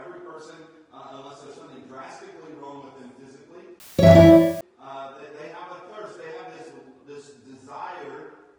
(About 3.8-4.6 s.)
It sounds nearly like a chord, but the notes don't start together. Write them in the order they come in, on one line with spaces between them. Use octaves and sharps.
C#5 E5 G#5 D5 E4